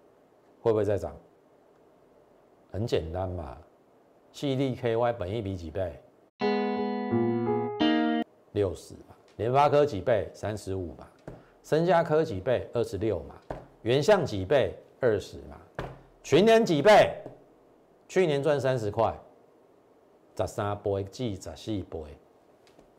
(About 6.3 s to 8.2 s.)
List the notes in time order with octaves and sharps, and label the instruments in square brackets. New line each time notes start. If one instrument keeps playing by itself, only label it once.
[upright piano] G#3 [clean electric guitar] B3
[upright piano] G#3
A#2
G#4
[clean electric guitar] A#3 [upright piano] D#4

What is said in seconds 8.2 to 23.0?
六十嘛，联发科几倍？三十五嘛，深加科几倍？二十六嘛，原相几倍？二十嘛，群年几倍？去年赚三十块，十三倍至十四倍。